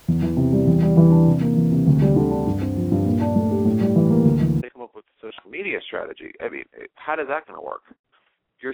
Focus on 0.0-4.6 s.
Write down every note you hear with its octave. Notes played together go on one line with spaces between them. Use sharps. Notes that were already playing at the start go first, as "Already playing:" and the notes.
E2
E3
C3
G3
E2
G3
E3
D4
C3
A#3
E3
C3
D2
G3
D3
D4
G2
C4
F3
G2
A#2
D4
A3
G4
A2
G3
E3
A#3
D2
E3